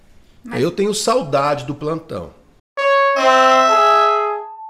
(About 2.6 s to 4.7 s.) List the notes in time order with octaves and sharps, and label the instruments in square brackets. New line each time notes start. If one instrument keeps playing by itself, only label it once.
[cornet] C#5
[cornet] C4 [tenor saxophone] E5
[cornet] G#4 [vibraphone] A5